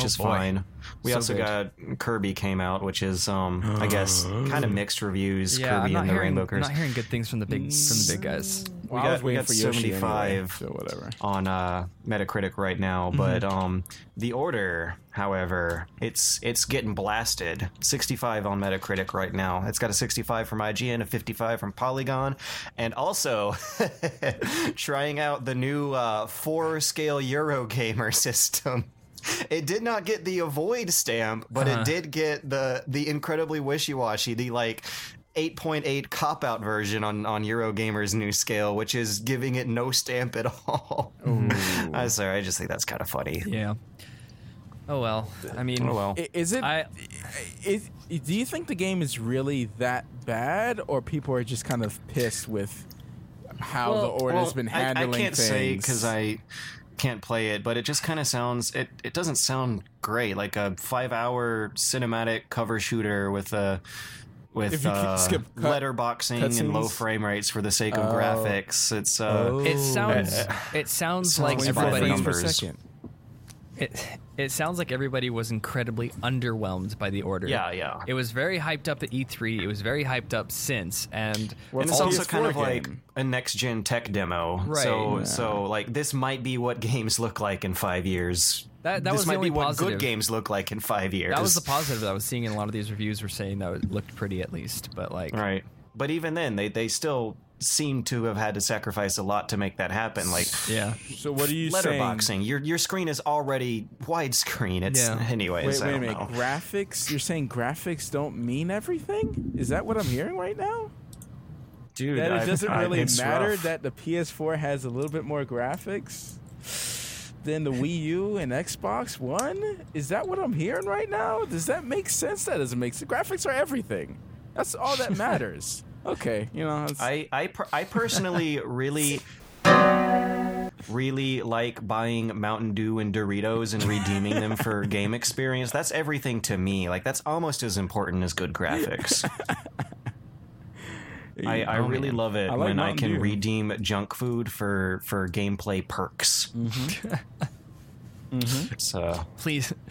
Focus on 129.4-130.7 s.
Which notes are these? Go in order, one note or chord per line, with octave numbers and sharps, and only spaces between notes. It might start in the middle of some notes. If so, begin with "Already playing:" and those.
F#3 B3 C4 D5 D#5